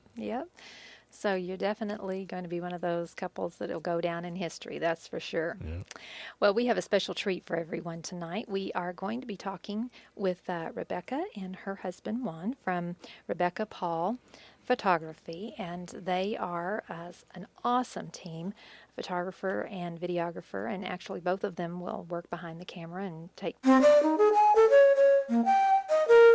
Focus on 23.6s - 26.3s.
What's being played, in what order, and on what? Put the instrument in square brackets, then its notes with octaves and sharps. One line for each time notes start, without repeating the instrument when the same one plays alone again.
[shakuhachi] C4
D5
D#4
G#4
G#5
A4
C#5
C#5
A#3
G5
D#5
A#4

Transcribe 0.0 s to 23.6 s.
yep so you're definitely going to be one of those couples that'll go down in history, that's for sure. Yeah. Well, we have a special treat for everyone tonight. We are going to be talking with uh, Rebecca and her husband Juan from Rebecca Paul Photography, and they are uh, an awesome team photographer and videographer, and actually both of them will work behind the camera and take